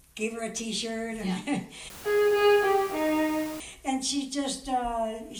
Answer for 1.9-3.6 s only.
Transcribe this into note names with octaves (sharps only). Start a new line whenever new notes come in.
G#4
G#4
G4
D#4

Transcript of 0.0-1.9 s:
gave her a T-shirt, and,